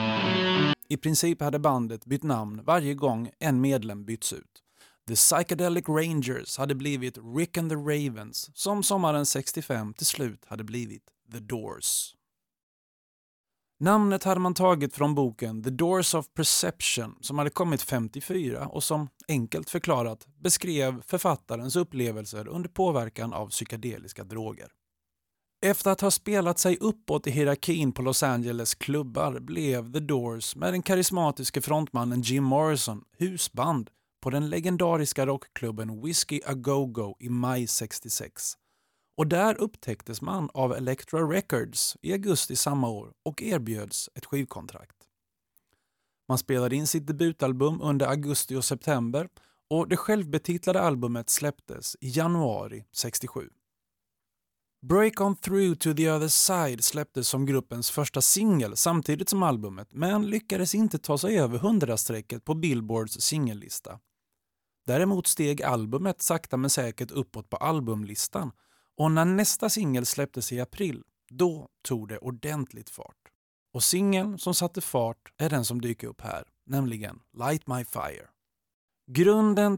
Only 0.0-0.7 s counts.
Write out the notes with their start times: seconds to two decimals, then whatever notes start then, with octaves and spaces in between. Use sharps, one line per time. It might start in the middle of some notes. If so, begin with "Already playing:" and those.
Already playing: A2
0.17 G3
0.24 F#3
0.55 D3